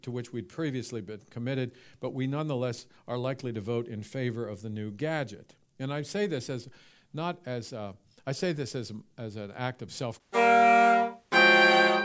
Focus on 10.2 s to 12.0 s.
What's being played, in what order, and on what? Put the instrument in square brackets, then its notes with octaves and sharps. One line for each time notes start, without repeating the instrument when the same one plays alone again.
[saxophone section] G3 A#3
[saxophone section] F3 F#3 G#3 [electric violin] G5